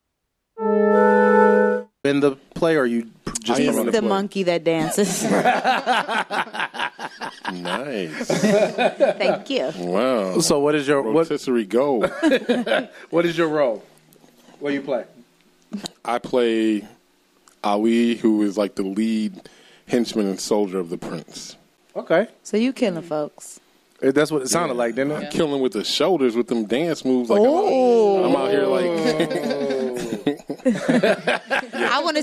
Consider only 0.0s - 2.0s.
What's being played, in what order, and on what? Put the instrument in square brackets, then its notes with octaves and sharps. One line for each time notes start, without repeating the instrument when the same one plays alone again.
[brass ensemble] G#3 A4
[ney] B4